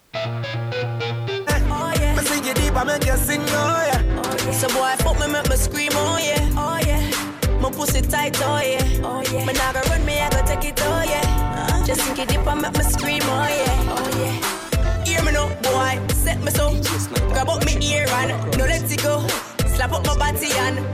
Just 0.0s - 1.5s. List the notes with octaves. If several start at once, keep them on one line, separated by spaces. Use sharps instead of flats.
A#2 E5
C#5
B4
A#4
G4